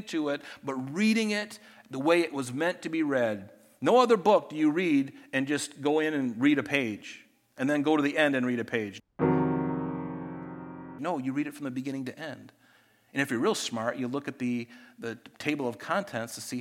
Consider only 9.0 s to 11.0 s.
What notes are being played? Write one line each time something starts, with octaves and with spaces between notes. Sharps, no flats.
F2 C3 D#3 F#3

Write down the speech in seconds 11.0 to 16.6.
No, you read it from the beginning to end. And if you're real smart, you look at the, the table of contents to see